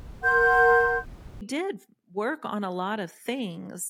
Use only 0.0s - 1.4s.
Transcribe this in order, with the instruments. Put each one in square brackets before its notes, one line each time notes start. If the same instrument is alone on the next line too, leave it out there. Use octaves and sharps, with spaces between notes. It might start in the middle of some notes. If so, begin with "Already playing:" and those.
[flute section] A#4 F#5 C6 G6